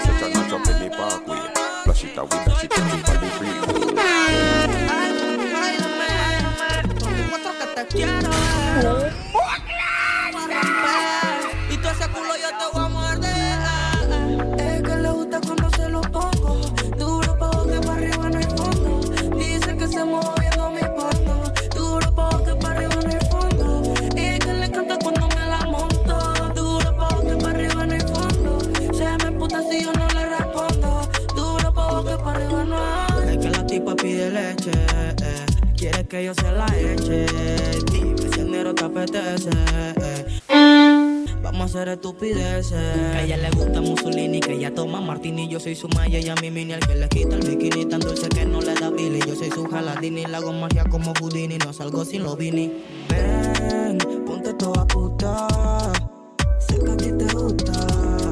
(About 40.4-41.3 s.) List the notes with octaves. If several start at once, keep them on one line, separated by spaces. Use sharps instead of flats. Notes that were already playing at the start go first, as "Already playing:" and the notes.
D4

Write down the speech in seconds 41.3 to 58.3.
vamos a hacer estupideces. Que a ella le gusta Mussolini, que ella toma martini. Yo soy su maya y a mi mini, el que le quita el bikini. Tan dulce que no le da billy. Yo soy su jaladini, la hago magia como Houdini. No salgo sin los vini. Ven, ponte toda puta. Sé que a ti te gusta.